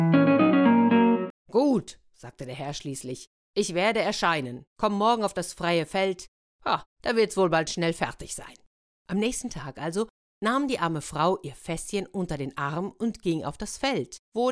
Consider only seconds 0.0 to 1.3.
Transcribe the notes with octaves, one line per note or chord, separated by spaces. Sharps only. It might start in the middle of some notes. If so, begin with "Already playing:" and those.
Already playing: E3
A#2 C#4
C#4
F#3 D#4
C#4
A#2 A#3
F#3 A#3